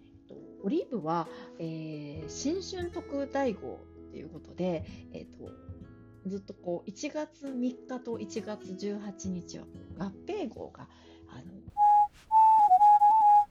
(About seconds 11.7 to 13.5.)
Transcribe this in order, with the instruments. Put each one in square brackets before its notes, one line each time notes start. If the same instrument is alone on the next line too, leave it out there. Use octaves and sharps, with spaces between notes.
[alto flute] G#5
A5
G#5
F#5
G#5
G#5
A5
G#5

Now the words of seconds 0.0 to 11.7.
オリーブは、えー、新春特大号ということで、えーと ずっとこう1月3日と1月18日は 合併号があの